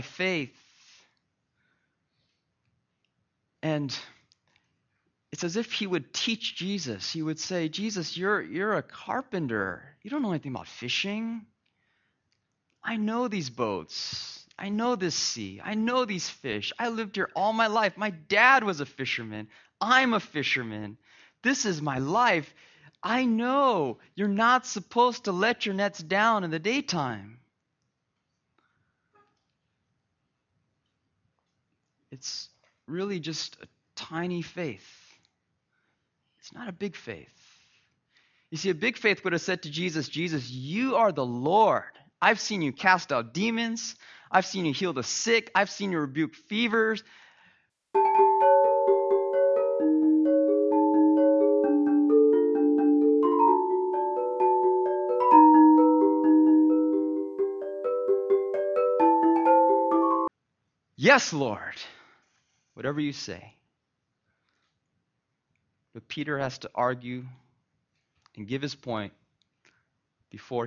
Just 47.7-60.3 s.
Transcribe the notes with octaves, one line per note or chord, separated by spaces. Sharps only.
G4 A5
G#5
G4 A5
C#5 A5
A#4
G4
G4
C#5
A#4
D#4
D#4
C#5
G#4
D#4 A5
D#4
C#5
G#4
D4
D4
A4
F4
D4
D4
A4
F4 C6
B5
A#5
F#4 A5
F#4
D5 A5
B4
F#4 A5
F#4
D5
B4
B5
D#4 A#5
D#4
B4
G4
D#4
D#4
B4
G4
G4
G4
D5
B4
G4
G4
D5
B4
E4 A5
E4
G#5
C5 A5
G4
E4 D6
C#6
C6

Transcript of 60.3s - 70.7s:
Yes, Lord. Whatever you say. But Peter has to argue and give his point before